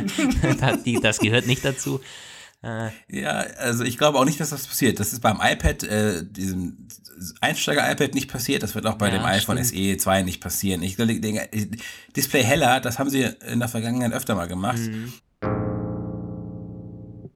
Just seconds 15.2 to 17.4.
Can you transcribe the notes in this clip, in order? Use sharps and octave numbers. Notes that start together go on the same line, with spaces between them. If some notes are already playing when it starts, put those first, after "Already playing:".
A#1 F2 G#2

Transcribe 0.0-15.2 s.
das gehört nicht dazu. Äh, ja, also ich glaube auch nicht, dass das passiert. Das ist beim iPad, äh, diesem Einsteiger-iPad nicht passiert. Das wird auch bei ja, dem iPhone SE 2 nicht passieren. Ich denke, Display heller, das haben sie in der Vergangenheit öfter mal gemacht, mhm.